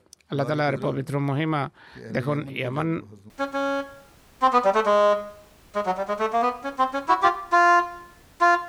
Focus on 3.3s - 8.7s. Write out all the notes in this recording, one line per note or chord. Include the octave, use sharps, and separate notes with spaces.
C#4
C#4
C4
B3
G3
A3
G#3
G#3
F#3
G3
G#3
A3
A#3
B3
C#4
C4
C#4
E4 F#4
F4 G4
F4
F4